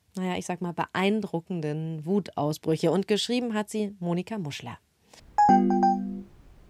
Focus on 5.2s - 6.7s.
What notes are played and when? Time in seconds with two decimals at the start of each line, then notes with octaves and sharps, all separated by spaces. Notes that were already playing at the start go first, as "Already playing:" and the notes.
5.38 G#5
5.49 G3 B3 F4 G5
5.70 G5
5.83 G5